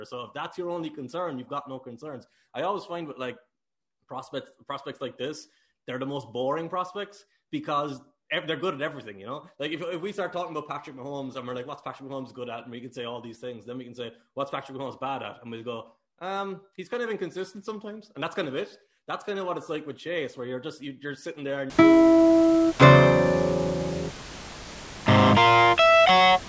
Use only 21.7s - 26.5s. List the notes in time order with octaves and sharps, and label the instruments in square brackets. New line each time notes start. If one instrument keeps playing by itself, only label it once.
[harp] E4
[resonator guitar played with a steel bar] E2 C#3 F#3 C5 D5
[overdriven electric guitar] G#2 C3
F4 A#4
E5
C#5 F#5